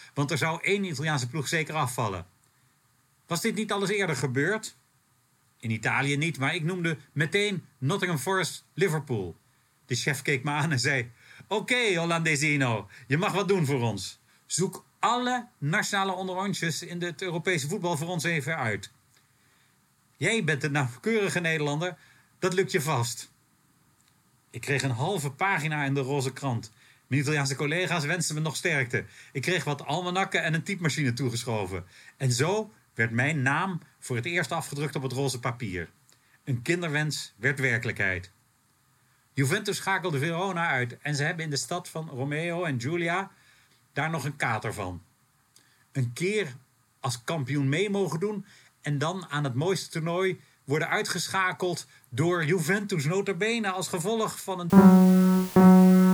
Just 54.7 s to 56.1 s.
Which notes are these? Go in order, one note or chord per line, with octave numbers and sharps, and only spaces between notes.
G3
F#3
F#3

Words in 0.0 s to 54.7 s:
Want er zou één Italiaanse ploeg zeker afvallen. Was dit niet alles eerder gebeurd? In Italië niet, maar ik noemde meteen Nottingham Forest Liverpool. De chef keek me aan en zei: Oké, Hollandesino, je mag wat doen voor ons. Zoek alle nationale onderrondjes in het Europese voetbal voor ons even uit. Jij bent een nauwkeurige Nederlander, dat lukt je vast. Ik kreeg een halve pagina in de roze krant. Mijn Italiaanse collega's wensten me nog sterkte. Ik kreeg wat almanakken en een typemachine toegeschoven. En zo werd mijn naam voor het eerst afgedrukt op het roze papier. Een kinderwens werd werkelijkheid. Juventus schakelde Verona uit en ze hebben in de stad van Romeo en Giulia daar nog een kater van. Een keer als kampioen mee mogen doen en dan aan het mooiste toernooi worden uitgeschakeld door Juventus notabene als gevolg van een